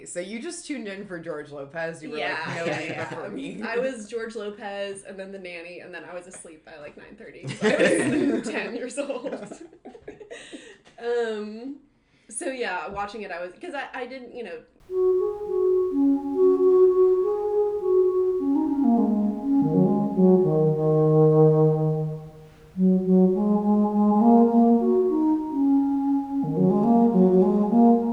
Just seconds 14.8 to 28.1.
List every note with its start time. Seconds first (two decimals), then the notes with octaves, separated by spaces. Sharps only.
14.90 F#4
15.19 G#4
15.48 F#4
15.92 C#4
16.35 F#4
16.64 F#4
16.93 F#4
17.23 G#4
17.52 G#4
17.80 F#4
18.10 F#4
18.40 C#4
18.56 D#4
18.69 C#4
18.84 A#3
18.97 G#3
19.42 C#4
19.63 D#3
19.74 F#3
19.85 G#3
20.14 F#3
20.43 D#3
20.72 D#3
22.76 F#3
23.05 F#3
23.35 G#3
23.64 G#3
23.92 G#3
24.15 G#3
24.21 A#3
24.51 A#3
24.80 F#4
25.09 D#4
25.52 C#4
26.44 D#3
26.57 F#3
26.70 G#3
26.83 A#3
27.13 F#3
27.31 F#3
27.42 G#3
27.70 A#3